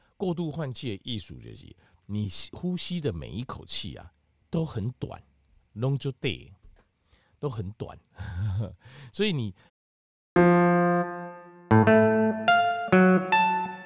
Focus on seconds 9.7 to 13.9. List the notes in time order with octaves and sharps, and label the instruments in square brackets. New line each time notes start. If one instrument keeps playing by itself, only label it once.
[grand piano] F3
[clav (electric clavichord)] A2
A3
F5
F#3
A5